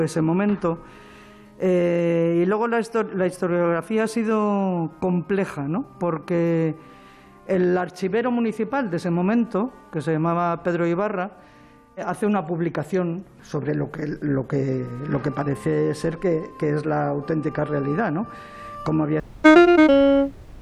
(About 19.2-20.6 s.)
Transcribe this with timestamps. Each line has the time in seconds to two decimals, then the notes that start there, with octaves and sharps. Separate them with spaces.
19.45 D#4
19.56 F4
19.67 F4
19.77 D#4
19.88 C#4